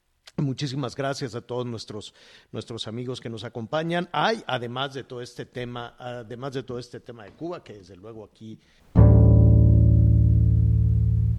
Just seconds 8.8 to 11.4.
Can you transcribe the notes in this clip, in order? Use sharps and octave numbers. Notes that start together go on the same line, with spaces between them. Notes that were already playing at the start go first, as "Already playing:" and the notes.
A1 D2 A2 G3